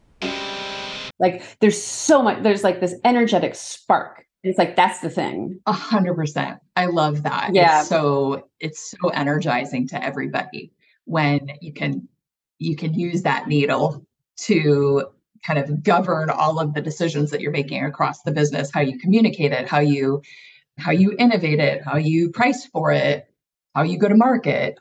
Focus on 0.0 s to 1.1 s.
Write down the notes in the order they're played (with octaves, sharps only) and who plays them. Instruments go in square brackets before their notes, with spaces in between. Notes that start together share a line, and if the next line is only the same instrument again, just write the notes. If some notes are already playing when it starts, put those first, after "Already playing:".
[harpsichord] F#2 [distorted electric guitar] C3 G#3 [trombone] G3